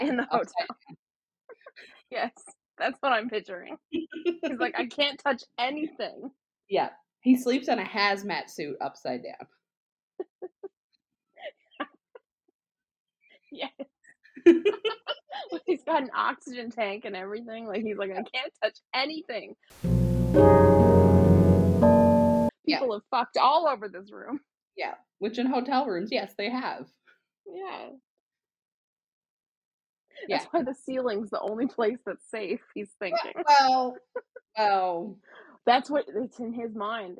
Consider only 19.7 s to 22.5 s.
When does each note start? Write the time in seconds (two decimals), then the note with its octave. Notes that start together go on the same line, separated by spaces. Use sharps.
19.84 B1 F3
20.34 F1 F#2 D#4 G4 G#4 C#5
20.80 A#3
21.24 E3
21.82 A#3 D5 A5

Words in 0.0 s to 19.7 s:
in the hotel. Yes, that's what I'm picturing. He's like, I can't touch anything. Yeah. He sleeps in a hazmat suit upside down. Yes. he's got an oxygen tank and everything. Like he's like, I can't touch anything.